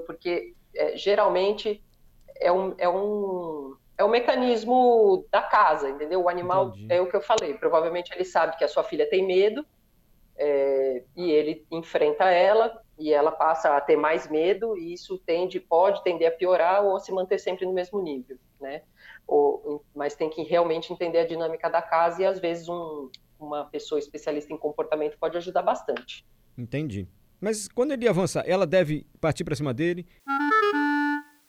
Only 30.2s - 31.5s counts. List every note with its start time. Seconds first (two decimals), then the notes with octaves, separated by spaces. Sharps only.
30.28 C#4
30.39 D4
30.50 A4
30.61 G#4
30.73 D4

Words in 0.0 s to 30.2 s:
Porque é, geralmente é um, é, um, é um mecanismo da casa, entendeu? O animal, Entendi. é o que eu falei, provavelmente ele sabe que a sua filha tem medo é, e ele enfrenta ela e ela passa a ter mais medo e isso tende pode tender a piorar ou a se manter sempre no mesmo nível, né? Ou, mas tem que realmente entender a dinâmica da casa e às vezes um, uma pessoa especialista em comportamento pode ajudar bastante. Entendi. Mas quando ele avançar, ela deve partir para cima dele?